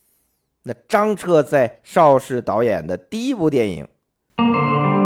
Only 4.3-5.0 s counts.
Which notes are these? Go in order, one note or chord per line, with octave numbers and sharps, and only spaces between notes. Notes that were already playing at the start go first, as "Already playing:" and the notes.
A#3
D3 C5
D3
G3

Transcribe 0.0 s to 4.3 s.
那张彻在邵氏导演的第一部电影